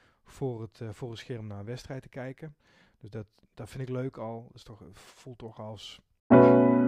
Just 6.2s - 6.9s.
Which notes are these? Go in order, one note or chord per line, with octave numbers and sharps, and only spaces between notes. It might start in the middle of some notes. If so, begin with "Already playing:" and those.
B2 A3 C#4 F#4 B4